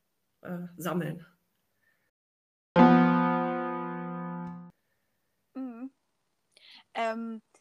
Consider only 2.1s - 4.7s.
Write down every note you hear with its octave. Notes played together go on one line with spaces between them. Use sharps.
F3 B3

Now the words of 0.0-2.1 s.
äh, sammeln.